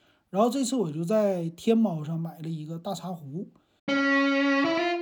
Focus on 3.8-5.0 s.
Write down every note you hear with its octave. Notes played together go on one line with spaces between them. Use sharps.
C#4
E4
F4